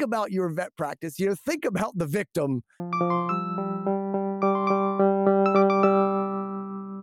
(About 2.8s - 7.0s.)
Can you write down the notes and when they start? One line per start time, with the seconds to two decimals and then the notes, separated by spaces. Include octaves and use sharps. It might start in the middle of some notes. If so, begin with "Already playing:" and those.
Already playing: F3
2.93 D6
3.01 F3
3.10 C6
3.29 G3 E6
3.58 G3
3.86 G3
4.14 G3
4.42 G3 D6
4.55 C6
4.67 G3 D6
4.99 G3
5.27 G3
5.46 E6
5.55 G3 D6
5.70 D6
5.83 G3 E6